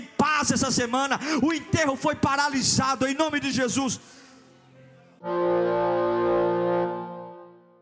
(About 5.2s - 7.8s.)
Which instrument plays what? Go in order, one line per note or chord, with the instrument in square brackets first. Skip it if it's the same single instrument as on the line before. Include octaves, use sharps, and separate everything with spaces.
[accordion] A#2 F3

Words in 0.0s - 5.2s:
paz essa semana. O enterro foi paralisado em nome de Jesus.